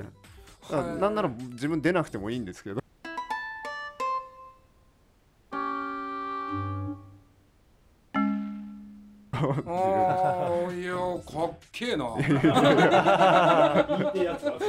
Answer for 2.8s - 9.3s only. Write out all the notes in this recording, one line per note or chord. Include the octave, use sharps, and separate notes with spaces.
E4
B5
A5
D5
C5
C#4 G4
G2
G#3 C#4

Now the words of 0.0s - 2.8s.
ねなんなら自分出なくてもいいんですけど。